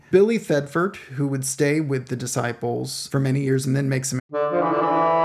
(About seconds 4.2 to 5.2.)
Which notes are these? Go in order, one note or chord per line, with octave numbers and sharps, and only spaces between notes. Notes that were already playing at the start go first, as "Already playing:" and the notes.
D3
F3
E3
D3
E3